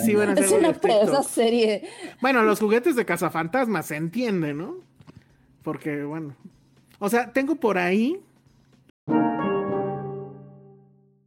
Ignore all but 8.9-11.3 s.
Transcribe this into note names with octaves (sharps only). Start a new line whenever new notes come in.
D3 D#3 A#3 C#4 D#4 A#4
G3 C#5
C#3 G4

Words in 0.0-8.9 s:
Sí, van a es una serie. Bueno, los juguetes de cazafantasmas, se entiende, ¿no? Porque, bueno. O sea, tengo por ahí